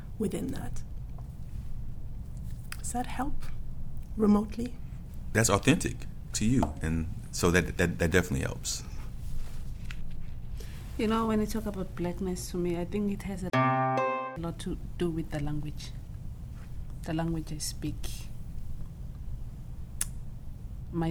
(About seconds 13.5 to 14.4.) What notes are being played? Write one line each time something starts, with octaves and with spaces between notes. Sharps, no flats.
C3
C5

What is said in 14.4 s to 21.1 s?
lot to do with the language. The language I speak. My